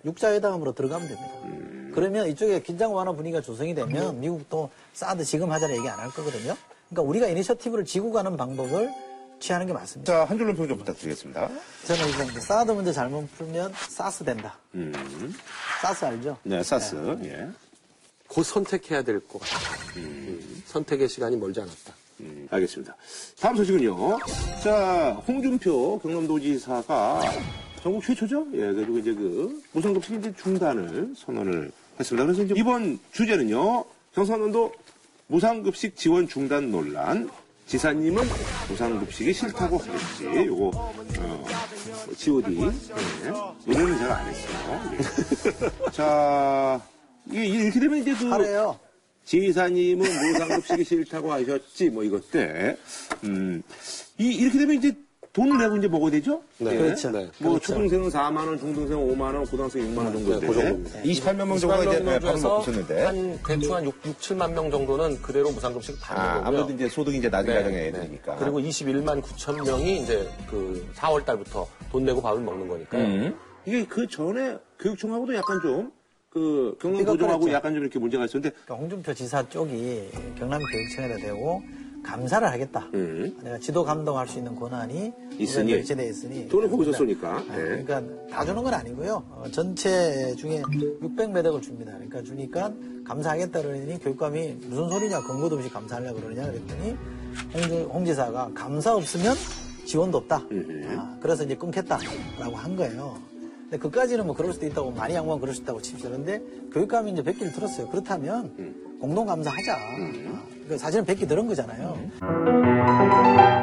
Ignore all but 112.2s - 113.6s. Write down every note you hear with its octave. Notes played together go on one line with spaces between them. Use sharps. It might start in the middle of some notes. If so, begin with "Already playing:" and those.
Already playing: F#2
E3
B3
B2
B2
B5
G3
B5
B3
A5
B2 G5